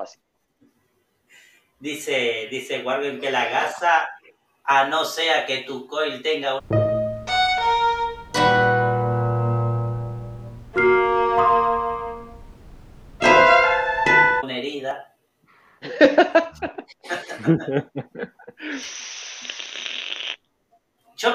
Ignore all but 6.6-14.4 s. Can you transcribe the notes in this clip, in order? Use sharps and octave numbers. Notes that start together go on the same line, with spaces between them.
A2 D#5
F#5
A#4
A#2 G3 F#4 B4
A#3 F#4 F6 C7
F5 C6 D#6
B4 C5 E5 F5
A5
B4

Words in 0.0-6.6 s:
fácil. Dice, dice Wargen que la gasa, a no sea que tu coil tenga